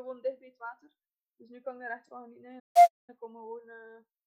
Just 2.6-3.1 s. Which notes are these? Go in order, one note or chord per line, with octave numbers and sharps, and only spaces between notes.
F5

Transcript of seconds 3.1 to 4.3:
Ik kom gewoon. Uh...